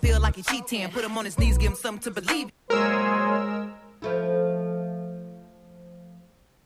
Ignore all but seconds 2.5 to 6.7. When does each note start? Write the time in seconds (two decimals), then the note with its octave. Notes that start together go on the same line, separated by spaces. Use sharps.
2.70 A#2 F#3 G#3 G#4 A#4 C5 C#5 E6
4.02 F3 A3 E4